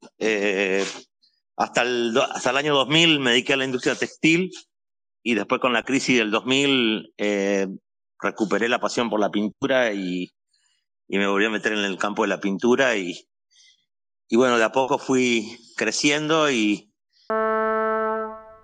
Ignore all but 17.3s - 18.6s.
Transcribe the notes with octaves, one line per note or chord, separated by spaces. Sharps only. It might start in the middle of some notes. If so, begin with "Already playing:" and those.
Already playing: A3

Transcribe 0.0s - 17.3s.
Eh, hasta, el, hasta el año 2000 me dediqué a la industria textil y después con la crisis del 2000 eh, recuperé la pasión por la pintura y, y me volví a meter en el campo de la pintura y, y bueno, de a poco fui creciendo y,